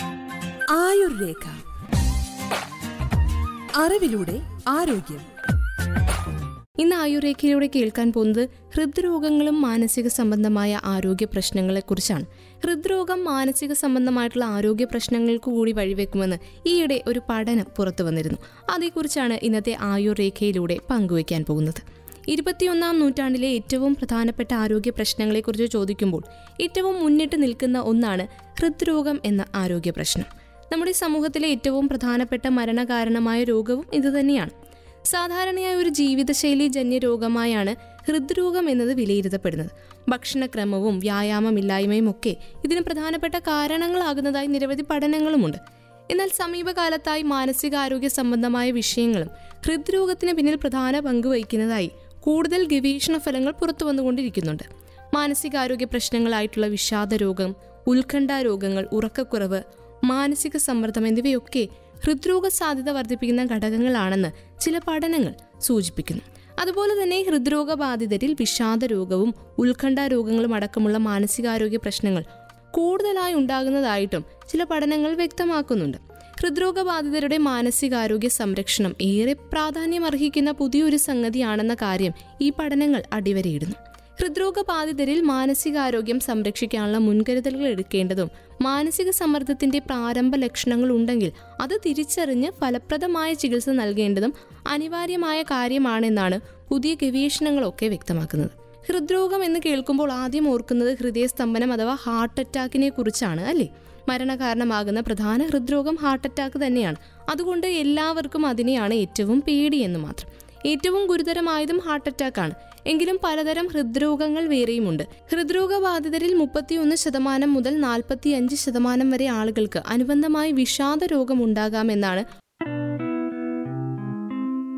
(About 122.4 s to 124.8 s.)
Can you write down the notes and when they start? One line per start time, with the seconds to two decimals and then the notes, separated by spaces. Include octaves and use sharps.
122.61 E4
122.66 B2 D4
122.99 B3 E4
123.32 B3
123.65 C3
123.98 G#3
124.31 C4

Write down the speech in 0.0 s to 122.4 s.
ആയുർ രേഖ അറിവിലൂടെ ആരോഗ്യം. ഇന്ന് ആയുർരേഖയിലൂടെ കേൾക്കാൻ പോകുന്നത് ഹൃദ്രോഗങ്ങളും മാനസിക സംബന്ധമായ ആരോഗ്യ പ്രശ്നങ്ങളെക്കുറിച്ചാണ് ഹൃദ്രോഗം മാനസിക സംബന്ധമായിട്ടുള്ള ആരോഗ്യ പ്രശ്നങ്ങൾക്ക് കൂടി വഴിവെക്കുമെന്ന് ഈയിടെ ഒരു പഠനം പുറത്തു വന്നിരുന്നു. അതേക്കുറിച്ചാണ് ഇന്നത്തെ ആയുർരേഖയിലൂടെ പങ്കുവയ്ക്കാൻ പോകുന്നത്. ഇരുപത്തിയൊന്നാം നൂറ്റാണ്ടിലെ ഏറ്റവും പ്രധാനപ്പെട്ട ആരോഗ്യ പ്രശ്നങ്ങളെക്കുറിച്ച് ചോദിക്കുമ്പോൾ ഏറ്റവും മുന്നിട്ട് നിൽക്കുന്ന ഒന്നാണ് ഹൃദ്രോഗം എന്ന ആരോഗ്യ പ്രശ്നം. നമ്മുടെ സമൂഹത്തിലെ ഏറ്റവും പ്രധാനപ്പെട്ട മരണകാരണമായ രോഗവും ഇതുതന്നെയാണ് സാധാരണയായ ഒരു ജീവിതശൈലി ജന്യ രോഗമായാണ് ഹൃദ്രോഗം എന്നത് വിലയിരുത്തപ്പെടുന്നത്. ഭക്ഷണക്രമവും വ്യായാമമില്ലായ്മയും ഒക്കെ ഇതിന് പ്രധാനപ്പെട്ട കാരണങ്ങളാകുന്നതായി നിരവധി പഠനങ്ങളുമുണ്ട്. എന്നാൽ സമീപകാലത്തായി മാനസികാരോഗ്യ സംബന്ധമായ വിഷയങ്ങളും ഹൃദ്രോഗത്തിന് പിന്നിൽ പ്രധാന പങ്ക് വഹിക്കുന്നതായി കൂടുതൽ ഗവേഷണ ഫലങ്ങൾ പുറത്തു വന്നുകൊണ്ടിരിക്കുന്നുണ്ട്. മാനസികാരോഗ്യ പ്രശ്നങ്ങളായിട്ടുള്ള വിഷാദ രോഗം ഉത്കണ്ഠ രോഗങ്ങൾ ഉറക്കക്കുറവ് മാനസിക സമ്മർദ്ദം എന്നിവയൊക്കെ ഹൃദ്രോഗ സാധ്യത വർദ്ധിപ്പിക്കുന്ന ഘടകങ്ങളാണെന്ന് ചില പഠനങ്ങൾ സൂചിപ്പിക്കുന്നു. അതുപോലെ തന്നെ ഹൃദ്രോഗ ബാധിതരിൽ വിഷാദ രോഗവും ഉത്കണ്ഠ രോഗങ്ങളും അടക്കമുള്ള മാനസികാരോഗ്യ പ്രശ്നങ്ങൾ കൂടുതലായി ഉണ്ടാകുന്നതായിട്ടും ചില പഠനങ്ങൾ വ്യക്തമാക്കുന്നുണ്ട്. ഹൃദ്രോഗബാധിതരുടെ മാനസികാരോഗ്യ സംരക്ഷണം ഏറെ പ്രാധാന്യമർഹിക്കുന്ന പുതിയൊരു സംഗതിയാണെന്ന കാര്യം ഈ പഠനങ്ങൾ അടിവരയിടുന്നു. ഹൃദ്രോഗബാധിതരിൽ മാനസികാരോഗ്യം സംരക്ഷിക്കാനുള്ള മുൻകരുതലുകൾ എടുക്കേണ്ടതും മാനസിക സമ്മർദ്ദത്തിന്റെ പ്രാരംഭ ലക്ഷണങ്ങൾ ഉണ്ടെങ്കിൽ അത് തിരിച്ചറിഞ്ഞ് ഫലപ്രദമായ ചികിത്സ നൽകേണ്ടതും അനിവാര്യമായ കാര്യമാണെന്നാണ് പുതിയ ഗവേഷണങ്ങളൊക്കെ വ്യക്തമാക്കുന്നത്. ഹൃദ്രോഗം എന്ന് കേൾക്കുമ്പോൾ ആദ്യം ഓർക്കുന്നത് ഹൃദയസ്തംഭനം അഥവാ ഹാർട്ട് അറ്റാക്കിനെ കുറിച്ചാണ് അല്ലേ? മരണകാരണമാകുന്ന പ്രധാന ഹൃദ്രോഗം ഹാർട്ട് അറ്റാക്ക് തന്നെയാണ്. അതുകൊണ്ട് എല്ലാവർക്കും അതിനെയാണ് ഏറ്റവും പേടിയെന്ന് മാത്രം. ഏറ്റവും ഗുരുതരമായതും ഹാർട്ട് അറ്റാക്കാണ്. എങ്കിലും പലതരം ഹൃദ്രോഗങ്ങൾ വേറെയുമുണ്ട്. ഹൃദ്രോഗബാധിതരിൽ മുപ്പത്തിയൊന്ന് ശതമാനം മുതൽ നാൽപ്പത്തി അഞ്ച് ശതമാനം വരെ ആളുകൾക്ക് അനുബന്ധമായി വിഷാദ രോഗം ഉണ്ടാകാമെന്നാണ്